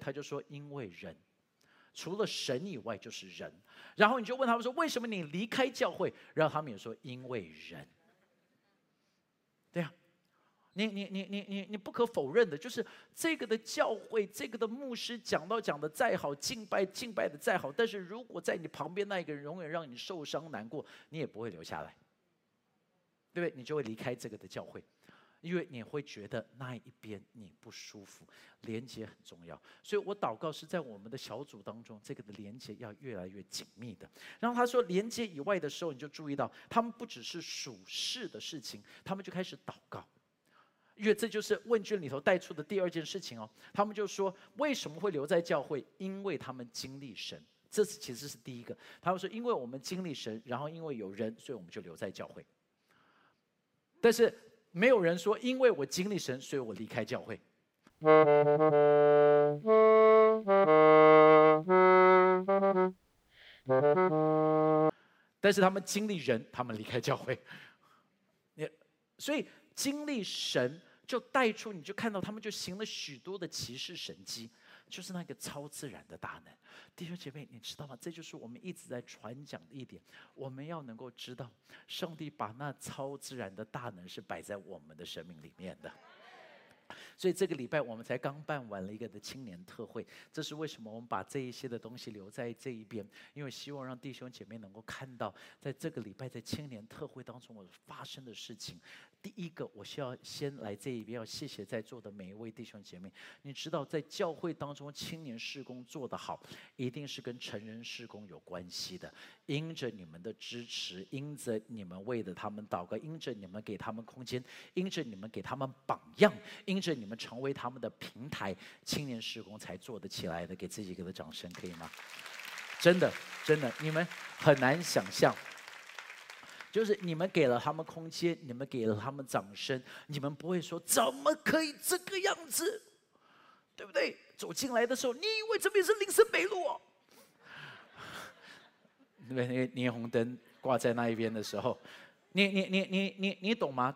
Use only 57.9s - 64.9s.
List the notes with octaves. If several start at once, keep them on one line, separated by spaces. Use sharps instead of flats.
D#3
D3
D3
D#3
D3
A3
G3
D#3
F#3
G3
G3
F#3
C3
D3
F#3
D#3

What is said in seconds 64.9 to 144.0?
但是他们经历人，他们离开教会。你所以经历神，就带出你就看到他们就行了许多的奇事神迹。就是那个超自然的大能，弟兄姐妹，你知道吗？这就是我们一直在传讲的一点，我们要能够知道，上帝把那超自然的大能是摆在我们的生命里面的。所以这个礼拜我们才刚办完了一个的青年特会，这是为什么我们把这一些的东西留在这一边？因为希望让弟兄姐妹能够看到，在这个礼拜在青年特会当中我发生的事情。第一个，我需要先来这一边，要谢谢在座的每一位弟兄姐妹。你知道，在教会当中，青年事工做得好，一定是跟成人事工有关系的。因着你们的支持，因着你们为了他们祷告，因着你们给他们空间，因着你们给他们榜样，因着你们成为他们的平台，青年事工才做得起来的。给自己一个掌声，可以吗？真的，真的，你们很难想象。就是你们给了他们空间，你们给了他们掌声，你们不会说怎么可以这个样子，对不对？走进来的时候，你以为这边是林森北路哦？对 不对？那个霓虹灯挂在那一边的时候，你你你你你你懂吗？